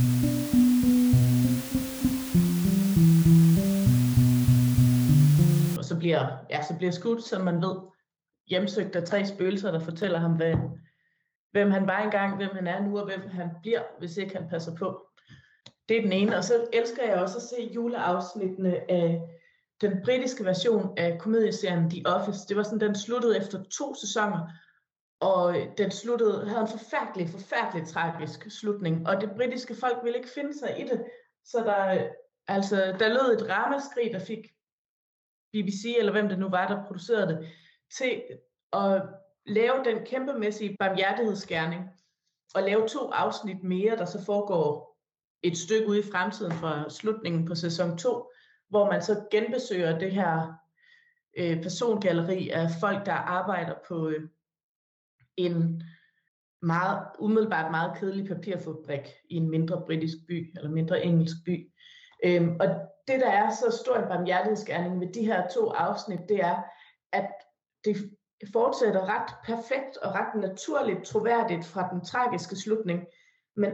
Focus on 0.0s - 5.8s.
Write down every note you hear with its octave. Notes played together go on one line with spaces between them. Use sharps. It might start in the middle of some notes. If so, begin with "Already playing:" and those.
Already playing: B2
D4
B3
B3
B2
C4
C4
C4
F3
G3
E3
E3
G3
B2
B2
B2
B2
D3
F3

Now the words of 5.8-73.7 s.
og så bliver, ja, så bliver skudt, som man ved, hjemsøgt af tre spøgelser, der fortæller ham, hvad, hvem han var engang, hvem han er nu, og hvem han bliver, hvis ikke han passer på. Det er den ene. Og så elsker jeg også at se juleafsnittene af den britiske version af komedieserien The Office. Det var sådan, den sluttede efter to sæsoner, og den sluttede, havde en forfærdelig, forfærdelig tragisk slutning, og det britiske folk ville ikke finde sig i det, så der, altså, der lød et ramaskrig, der fik BBC, eller hvem det nu var, der producerede det, til at lave den kæmpemæssige barmhjertighedsgerning, og lave to afsnit mere, der så foregår et stykke ude i fremtiden fra slutningen på sæson 2, hvor man så genbesøger det her øh, persongalleri af folk, der arbejder på øh, en meget, umiddelbart meget kedelig papirfabrik i en mindre britisk by, eller mindre engelsk by. Øhm, og det, der er så stor en barmhjertighedsgerning med de her to afsnit, det er, at det fortsætter ret perfekt og ret naturligt troværdigt fra den tragiske slutning, men